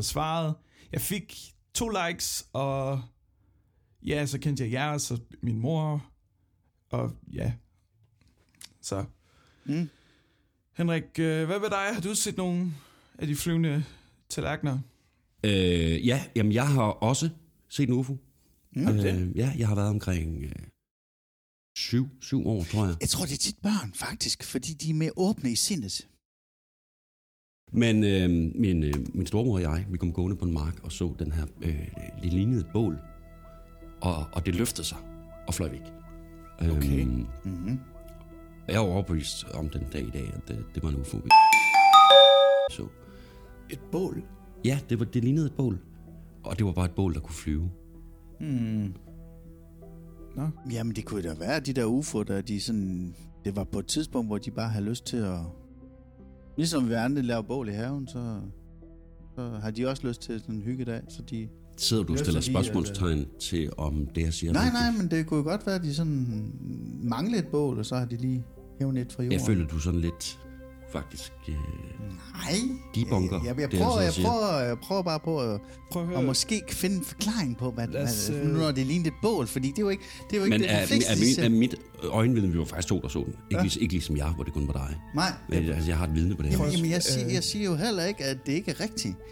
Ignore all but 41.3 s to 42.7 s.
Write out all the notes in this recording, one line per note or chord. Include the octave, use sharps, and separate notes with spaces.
A5
D7
G5
D#6
C#5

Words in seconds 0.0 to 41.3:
der svarede. Jeg fik to likes, og ja, så kendte jeg jer, og så min mor, og ja, så... Mm. Henrik, øh, hvad med dig? Har du set nogle af de flyvende tallerkener? Øh, ja, jamen, jeg har også set en UFO. Mm. Øh, ja, jeg har været omkring øh, syv, syv år, tror jeg. Jeg tror, det er tit børn, faktisk, fordi de er mere åbne i sindet. Men øh, min, øh, min stormor og jeg, vi kom gående på en mark og så den her, øh, det lignede et bål. Og, og det løftede sig og fløj væk. Okay. Øhm, Mm-hmm. jeg var overbevist om den dag i dag, at det, det var en UFO, vi